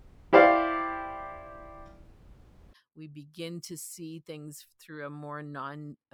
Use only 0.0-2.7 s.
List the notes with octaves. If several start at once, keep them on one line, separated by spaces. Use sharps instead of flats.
E4 G4 C5 D5 F5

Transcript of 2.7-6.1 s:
We begin to see things through a more non